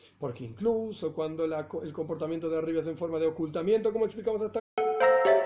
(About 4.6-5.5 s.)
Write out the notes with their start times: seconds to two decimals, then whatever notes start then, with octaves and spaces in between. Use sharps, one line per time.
4.78 A4 F#5
5.00 C5 F5 A#5 E6 A#6
5.25 G4 C#5 E5 A6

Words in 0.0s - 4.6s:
Porque incluso cuando el comportamiento de arriba es en forma de ocultamiento, como explicamos hasta